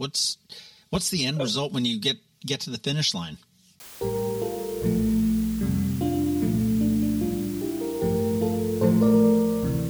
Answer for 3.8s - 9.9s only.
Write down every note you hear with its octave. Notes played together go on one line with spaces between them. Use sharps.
A1 A2 G3 G4 A#4
F4 A4
A#1 A2 F3 A3
F2 C3 G3
D4 F4
C2 A#2 F3 A3
D4
D4
A1 A2 G3 D4 F4
E4 G4
G4 A#4
A1 G2 F3 A3 G4 A#4
F4 A4
A1 A2 F3 A3 A4 C5
A#4 D5
D2 C3 E3